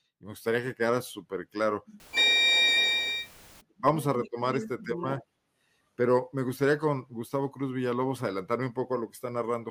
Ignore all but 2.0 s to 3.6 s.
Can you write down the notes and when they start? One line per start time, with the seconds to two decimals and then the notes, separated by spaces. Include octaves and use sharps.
2.15 A#6 D7